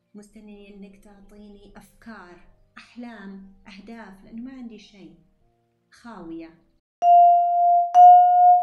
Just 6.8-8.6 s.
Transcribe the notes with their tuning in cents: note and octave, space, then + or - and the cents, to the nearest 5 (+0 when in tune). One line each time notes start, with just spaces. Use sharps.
F5 +0
F5 +45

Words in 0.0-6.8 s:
مستنية إنك تعطيني أفكار أحلام أهداف لأنه ما عندي شيء. خاوية